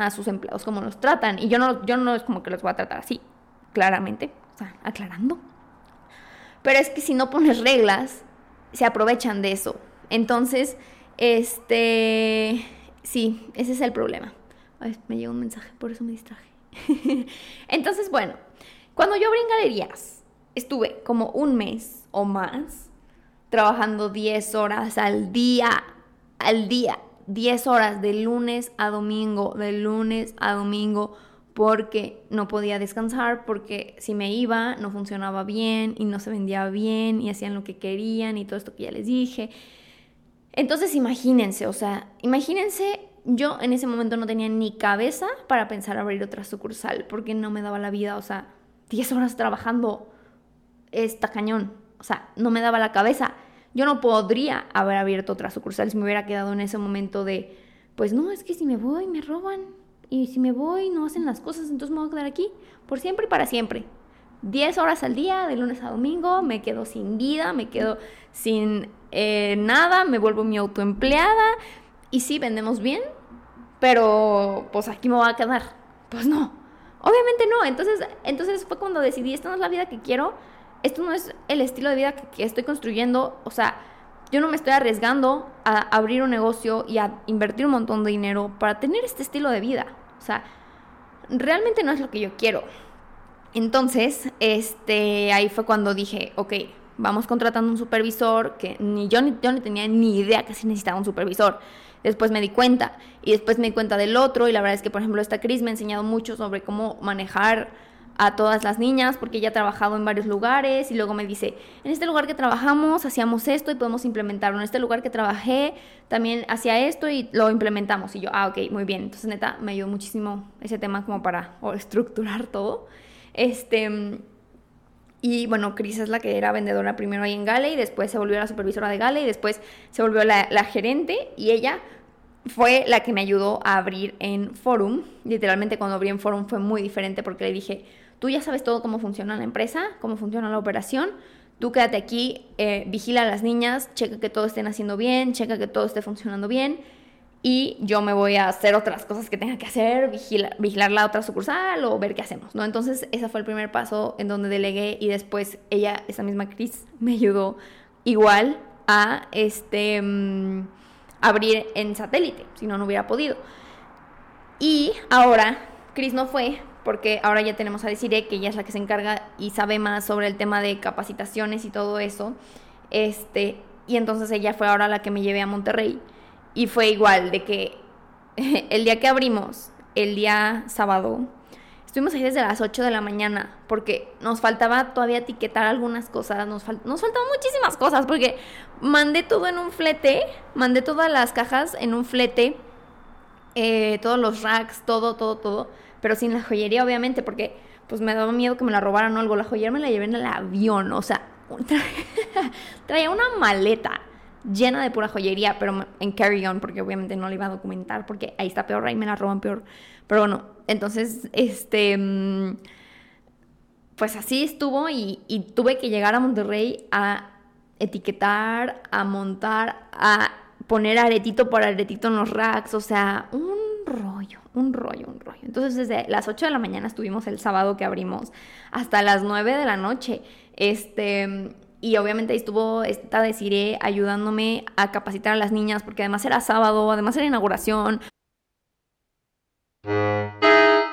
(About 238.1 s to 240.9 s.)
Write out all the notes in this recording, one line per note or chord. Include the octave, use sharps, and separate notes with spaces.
G#2
D#4 E4 G#4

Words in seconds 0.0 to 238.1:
a sus empleados como los tratan. Y yo no, yo no es como que los voy a tratar así, claramente, o sea, aclarando. Pero es que si no pones reglas, se aprovechan de eso. Entonces este, sí, ese es el problema. me llegó un mensaje, por eso me distraje. Entonces, bueno, cuando yo abrí en galerías, estuve como un mes o más trabajando 10 horas al día, al día, 10 horas de lunes a domingo, de lunes a domingo, porque no podía descansar, porque si me iba no funcionaba bien y no se vendía bien y hacían lo que querían y todo esto que ya les dije. Entonces imagínense, o sea, imagínense, yo en ese momento no tenía ni cabeza para pensar abrir otra sucursal, porque no me daba la vida, o sea, 10 horas trabajando está cañón, o sea, no me daba la cabeza. Yo no podría haber abierto otra sucursal si me hubiera quedado en ese momento de, pues no, es que si me voy me roban, y si me voy no hacen las cosas, entonces me voy a quedar aquí por siempre y para siempre. 10 horas al día, de lunes a domingo, me quedo sin vida, me quedo sin eh, nada, me vuelvo mi autoempleada y sí, vendemos bien, pero pues aquí me voy a quedar. Pues no, obviamente no. Entonces, entonces fue cuando decidí, esta no es la vida que quiero, esto no es el estilo de vida que, estoy construyendo, o sea, yo no me estoy arriesgando a abrir un negocio y a invertir un montón de dinero para tener este estilo de vida. O sea, realmente no es lo que yo quiero. Entonces, este, ahí fue cuando dije, ok, vamos contratando un supervisor, que ni yo ni, yo ni tenía ni idea que sí necesitaba un supervisor. Después me di cuenta y después me di cuenta del otro y la verdad es que, por ejemplo, esta Cris me ha enseñado mucho sobre cómo manejar a todas las niñas porque ella ha trabajado en varios lugares y luego me dice, en este lugar que trabajamos hacíamos esto y podemos implementarlo, en este lugar que trabajé también hacía esto y lo implementamos y yo, ah, ok, muy bien, entonces neta me ayudó muchísimo ese tema como para estructurar todo. Este, y bueno, Cris es la que era vendedora primero ahí en Gale y después se volvió la supervisora de Gale y después se volvió la, gerente y ella fue la que me ayudó a abrir en Forum. Literalmente cuando abrí en Forum fue muy diferente porque le dije, tú ya sabes todo cómo funciona la empresa, cómo funciona la operación, tú quédate aquí, eh, vigila a las niñas, checa que todo estén haciendo bien, checa que todo esté funcionando bien y yo me voy a hacer otras cosas que tenga que hacer, vigilar, la otra sucursal o ver qué hacemos, ¿no? Entonces, ese fue el primer paso en donde delegué y después ella, esa misma Cris, me ayudó igual a este mm, abrir en satélite, si no, no hubiera podido. Y ahora, Cris no fue, porque ahora ya tenemos a Desiree, que ella es la que se encarga y sabe más sobre el tema de capacitaciones y todo eso. Este, y entonces ella fue ahora la que me llevé a Monterrey. Y fue igual, de que el día que abrimos, el día sábado, Estuvimos ahí desde las 8 de la mañana porque nos faltaba todavía etiquetar algunas cosas, nos, nos faltaban muchísimas cosas porque mandé todo en un flete, mandé todas las cajas en un flete, eh, todos los racks, todo, todo, todo, pero sin la joyería obviamente porque pues me daba miedo que me la robaran o algo. La joyería me la llevé en el avión, o sea, traía una maleta llena de pura joyería, pero en carry-on, porque obviamente no le iba a documentar, porque ahí está peor, ahí me la roban peor. Pero bueno, entonces, este, mm, pues así estuvo y, tuve que llegar a Monterrey a etiquetar, a montar, a poner aretito por aretito en los racks, o sea, un rollo, un rollo, un rollo. Entonces desde las 8 de la mañana estuvimos el sábado que abrimos hasta las 9 de la noche. Este, y obviamente ahí estuvo esta de ayudándome a capacitar a las niñas, porque además era sábado, además era inauguración,